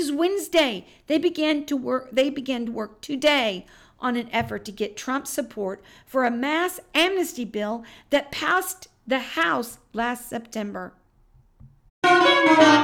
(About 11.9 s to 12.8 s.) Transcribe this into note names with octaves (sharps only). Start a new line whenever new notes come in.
F4
E4 C#5
D#4
A#2 A#3 D4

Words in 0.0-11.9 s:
is Wednesday. They began to work they began to work today on an effort to get Trump's support for a mass amnesty bill that passed the House last September.